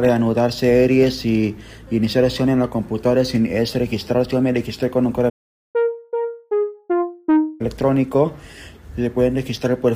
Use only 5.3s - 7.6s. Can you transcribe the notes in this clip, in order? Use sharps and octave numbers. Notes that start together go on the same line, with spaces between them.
A#4
A#4
G#4
F4
D#4